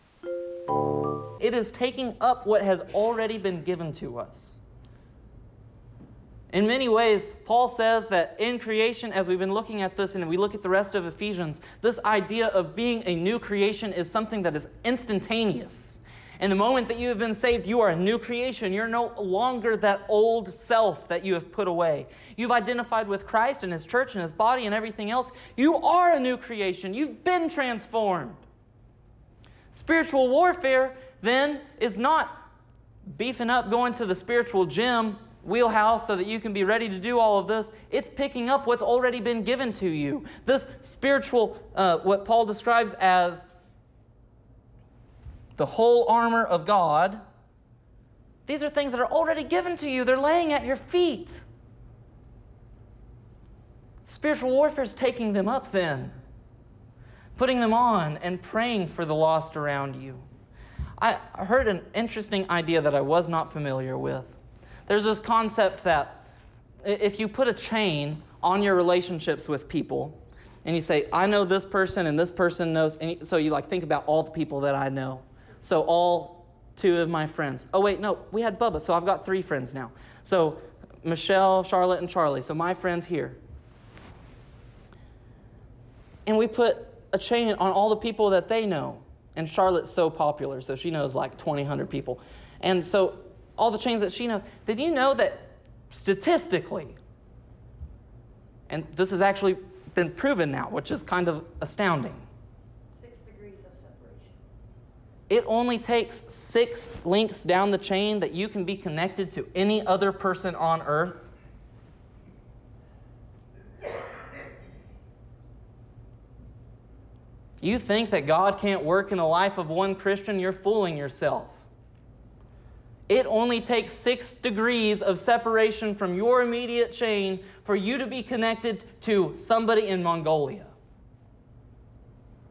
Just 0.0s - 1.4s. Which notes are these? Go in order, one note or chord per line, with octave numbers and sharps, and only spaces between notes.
F4 C5
D2 A2 G5 B5
D6